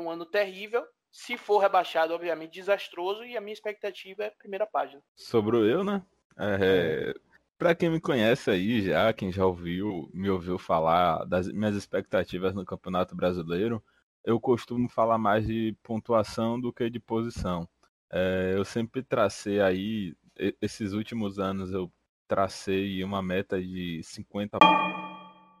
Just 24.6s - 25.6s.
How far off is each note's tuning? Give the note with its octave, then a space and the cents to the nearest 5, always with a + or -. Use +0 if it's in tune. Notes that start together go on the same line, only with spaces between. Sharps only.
A5 +0 D6 -35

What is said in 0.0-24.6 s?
um ano terrível. Se for rebaixado, obviamente, desastroso. E a minha expectativa é a primeira página. Sobrou eu, né? É, para quem me conhece aí já, quem já ouviu, me ouviu falar das minhas expectativas no Campeonato Brasileiro, eu costumo falar mais de pontuação do que de posição. É, eu sempre tracei aí, esses últimos anos eu tracei uma meta de 50